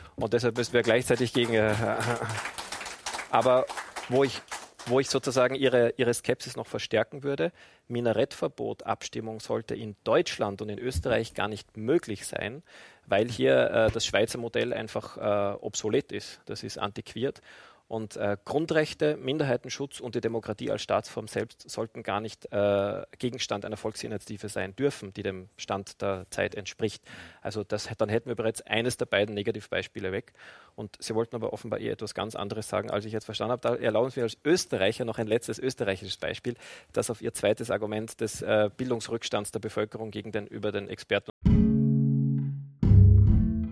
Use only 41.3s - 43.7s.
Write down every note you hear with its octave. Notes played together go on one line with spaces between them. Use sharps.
C#3 A3
G1 C#2
E2 A3